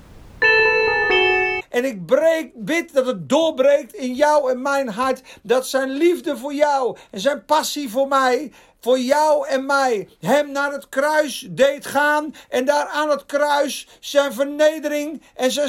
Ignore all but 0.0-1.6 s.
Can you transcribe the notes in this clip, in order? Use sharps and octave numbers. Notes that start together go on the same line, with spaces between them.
A4 B4 A6 C#7 E7 G7
A4 B4
G#4 A#4
F#4 G#4 A6 C#7 E7 G7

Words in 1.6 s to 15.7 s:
En ik breek, bid dat het doorbreekt in jou en mijn hart. Dat zijn liefde voor jou en zijn passie voor mij voor jou en mij. Hem naar het kruis deed gaan en daar aan het kruis zijn vernedering en zijn